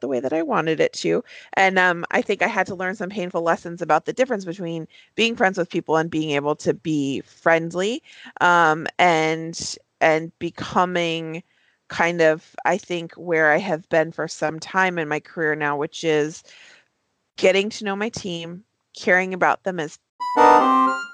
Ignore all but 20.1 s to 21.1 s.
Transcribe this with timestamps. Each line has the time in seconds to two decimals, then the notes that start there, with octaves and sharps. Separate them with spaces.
20.20 B5
20.37 B3 D4 D#4 A#4 F#5 A5
20.59 C4 G4 C5
20.87 F6